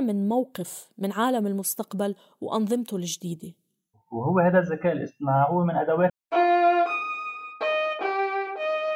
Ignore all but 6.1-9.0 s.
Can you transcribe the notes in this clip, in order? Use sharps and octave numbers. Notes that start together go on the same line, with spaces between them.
F4
D#6
D#5
G4
D#5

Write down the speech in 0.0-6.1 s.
من موقف من عالم المستقبل وأنظمته الجديدة. وهو هذا الذكاء الاصطناعي هو من أدوات